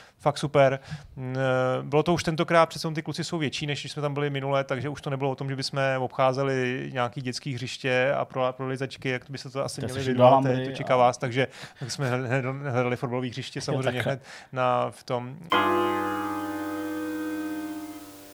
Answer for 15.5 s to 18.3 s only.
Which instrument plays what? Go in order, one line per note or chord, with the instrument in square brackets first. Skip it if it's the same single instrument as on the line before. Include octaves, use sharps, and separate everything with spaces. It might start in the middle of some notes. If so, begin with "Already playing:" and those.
[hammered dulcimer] G2 F4 A5 [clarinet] D#4 [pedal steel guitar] G#4 C6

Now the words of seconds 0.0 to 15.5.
fakt super. Eh, Bylo to už tentokrát, přece ty kluci jsou větší, než když jsme tam byli minule, takže už to nebylo o tom, že bychom obcházeli nějaký dětský hřiště a pro, pro lizačky, jak by se to asi To měli vydávat, to čeká a- vás, takže tak jsme hledali fotbalové hřiště samozřejmě hned na, v tom,